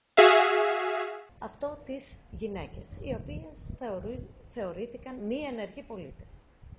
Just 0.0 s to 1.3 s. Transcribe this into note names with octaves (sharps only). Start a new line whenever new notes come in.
F#4 G#4 E5 F5